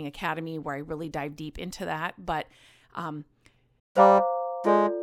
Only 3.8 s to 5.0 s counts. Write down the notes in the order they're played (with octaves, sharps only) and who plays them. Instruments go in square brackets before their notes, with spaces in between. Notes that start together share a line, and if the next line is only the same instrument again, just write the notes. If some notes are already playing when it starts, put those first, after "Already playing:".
[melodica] G3 [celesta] C5 F5 A#5 D6
[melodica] G#3 [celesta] F4 A4 D5